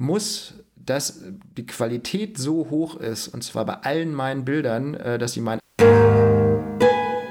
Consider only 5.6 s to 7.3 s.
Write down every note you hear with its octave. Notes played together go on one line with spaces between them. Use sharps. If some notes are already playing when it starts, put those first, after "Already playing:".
D#2 G#2 A#4
B4 G#5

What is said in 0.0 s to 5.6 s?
muss, dass die Qualität so hoch ist, und zwar bei allen meinen Bildern, äh, dass sie meinen